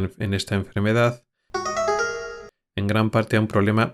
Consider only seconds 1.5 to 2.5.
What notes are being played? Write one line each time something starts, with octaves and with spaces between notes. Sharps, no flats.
F#4
D#5
E5
G#4
A#4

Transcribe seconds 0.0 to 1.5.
en esta enfermedad